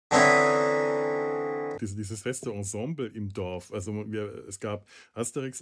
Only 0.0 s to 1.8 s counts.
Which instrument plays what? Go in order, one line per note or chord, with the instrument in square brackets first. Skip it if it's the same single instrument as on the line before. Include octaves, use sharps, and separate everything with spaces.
[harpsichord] D3 E3 C4 C#4 D#4 E4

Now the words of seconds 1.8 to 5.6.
diese, dieses feste Ensemble im Dorf. Also wir, es gab Asterix,